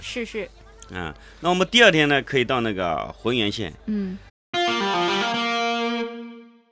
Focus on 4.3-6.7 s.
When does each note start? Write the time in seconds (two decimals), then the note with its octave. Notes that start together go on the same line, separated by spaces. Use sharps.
4.54 F4
4.68 A#3
4.80 G3
4.94 F3
5.08 G3
5.21 A#3
5.34 A#3